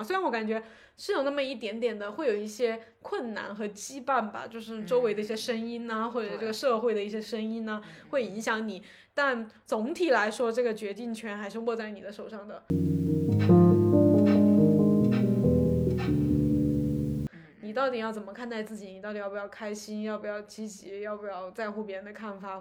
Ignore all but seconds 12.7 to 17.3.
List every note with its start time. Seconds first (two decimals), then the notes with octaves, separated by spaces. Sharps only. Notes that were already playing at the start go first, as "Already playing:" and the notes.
Already playing: F#2 D#3 F3
12.85 D#3
13.06 D#3
13.28 G#2
13.49 F3
13.72 F3
13.93 D4
14.14 G#3
14.35 G#3
14.57 D#3
14.78 G#3
15.00 B2
15.22 G3
15.43 E2
15.65 B2
15.87 F#3
16.07 D2
16.29 D2
16.51 D3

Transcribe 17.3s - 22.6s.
嗯你到底要怎么看待自己？你到底要不要开心？要不要积极？要不要在乎别人的看法？